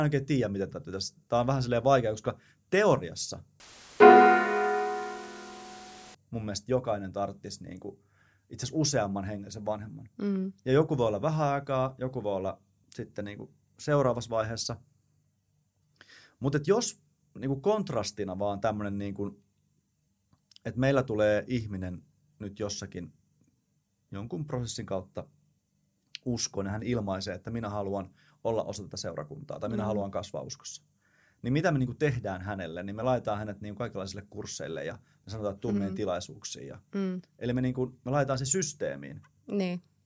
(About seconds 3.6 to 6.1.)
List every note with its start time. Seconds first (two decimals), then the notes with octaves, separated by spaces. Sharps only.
4.00 G#3 B3 F4 F#4